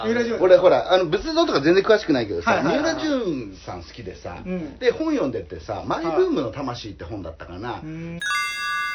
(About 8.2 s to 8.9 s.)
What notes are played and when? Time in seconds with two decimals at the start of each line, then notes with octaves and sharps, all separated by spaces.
8.22 G#6
8.26 F#6
8.30 D6
8.35 C7